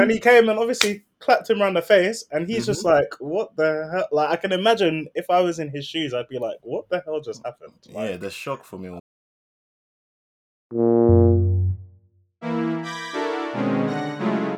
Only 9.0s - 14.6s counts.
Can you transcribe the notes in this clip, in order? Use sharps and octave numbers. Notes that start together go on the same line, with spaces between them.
A#2
F#2
E3 A#3 E4
B5 D6 G6 G#6 A#6 B6
D4 E4 F#4 A4 A#4 D5
B2 D#3 G#3 C4 C#4
D3 F#5 A#6
C#3 F#3 G#3 A3 E4 F4